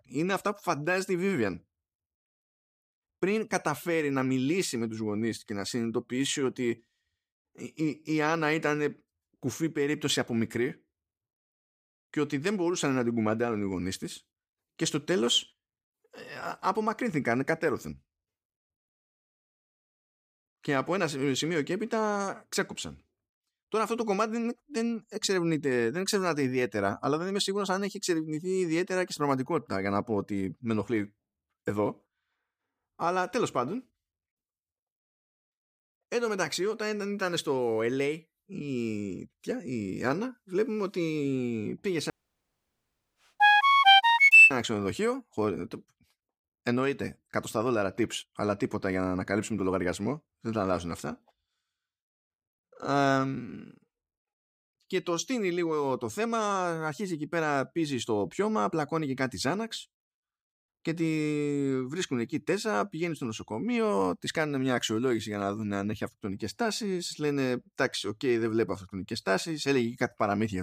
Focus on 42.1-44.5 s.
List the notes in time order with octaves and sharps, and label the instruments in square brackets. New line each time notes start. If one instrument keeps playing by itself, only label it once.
[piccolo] G#5
C#6
G5
A#5
C#7
E7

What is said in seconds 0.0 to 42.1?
Είναι αυτά που φαντάζεται η Vivian πριν καταφέρει να μιλήσει με τους γονείς και να συνειδητοποιήσει ότι η, η Άννα ήταν κουφή περίπτωση από μικρή και ότι δεν μπορούσαν να την κουμαντάρουν οι γονείς της και στο τέλος ε, απομακρύνθηκαν κατέρωθεν. Και από ένα σημείο και έπειτα ξέκοψαν. Τώρα αυτό το κομμάτι δεν, δεν εξερευνείται, δεν εξερευνάται ιδιαίτερα, αλλά δεν είμαι σίγουρος αν έχει εξερευνηθεί ιδιαίτερα και στην πραγματικότητα για να πω ότι με ενοχλεί εδώ. Αλλά τέλος πάντων, εν τω μεταξύ, όταν ήταν στο LA η, ποια, η Άννα, βλέπουμε ότι πήγε σε